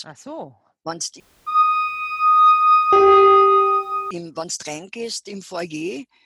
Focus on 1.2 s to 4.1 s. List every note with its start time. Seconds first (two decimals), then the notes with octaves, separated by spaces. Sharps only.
1.48 D#6
2.92 G4